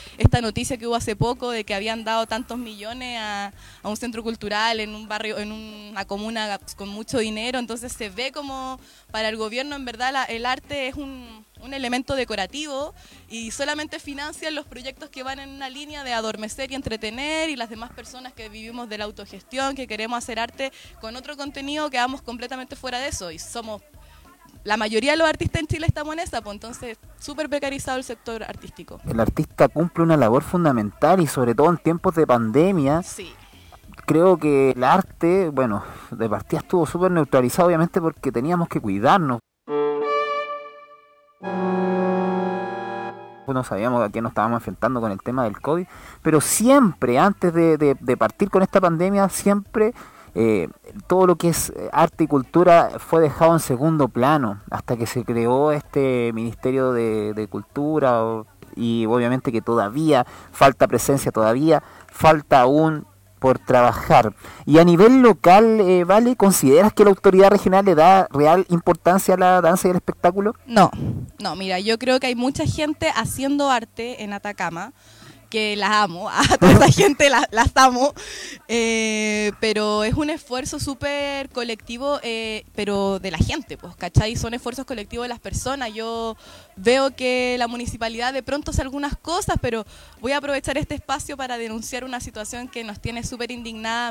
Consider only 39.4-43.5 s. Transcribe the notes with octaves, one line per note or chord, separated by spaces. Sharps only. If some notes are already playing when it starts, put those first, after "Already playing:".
D3
D5
A#2 F#3 G3 G#5